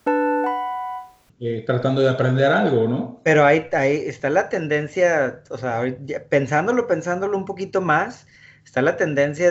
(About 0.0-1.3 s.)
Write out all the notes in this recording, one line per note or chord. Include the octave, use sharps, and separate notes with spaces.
D4 B4 A5
F#5 B5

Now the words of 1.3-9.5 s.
eh, tratando de aprender algo, ¿no? Pero ahí, ahí está la tendencia, o sea, pensándolo, pensándolo un poquito más, está la tendencia